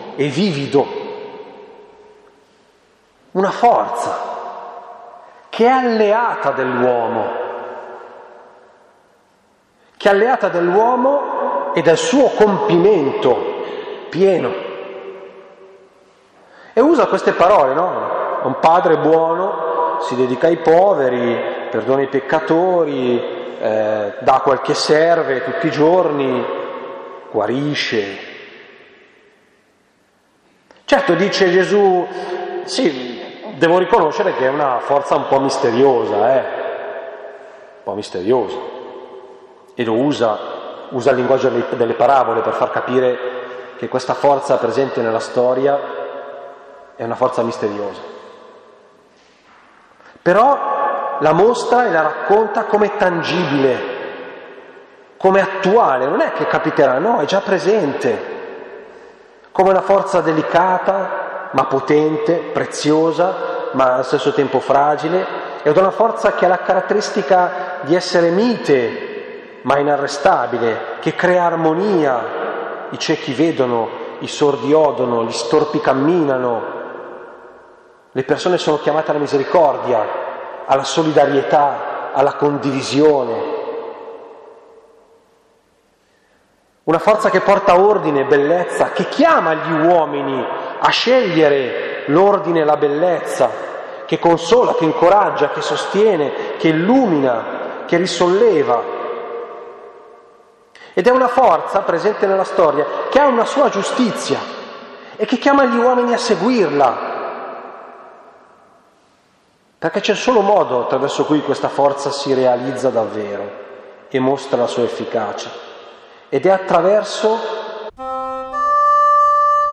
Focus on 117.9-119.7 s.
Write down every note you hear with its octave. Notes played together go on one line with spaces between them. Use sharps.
C4
D5